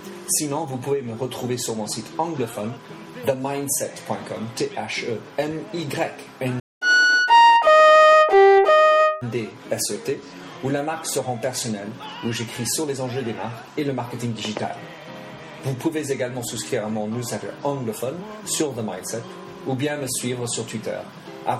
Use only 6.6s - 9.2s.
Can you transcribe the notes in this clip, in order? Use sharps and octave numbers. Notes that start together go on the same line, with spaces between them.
F#6
A#5
D#5
G4
D#5